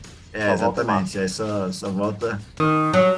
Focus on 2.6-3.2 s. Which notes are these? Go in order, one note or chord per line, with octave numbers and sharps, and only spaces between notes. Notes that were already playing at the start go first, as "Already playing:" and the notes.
Already playing: D#3
F#3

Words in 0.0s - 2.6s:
é, Só exatamente. Aí só, só volta.